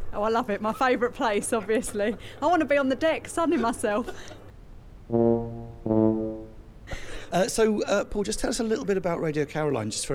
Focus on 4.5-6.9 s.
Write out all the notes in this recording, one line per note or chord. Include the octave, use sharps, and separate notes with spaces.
A#2
A2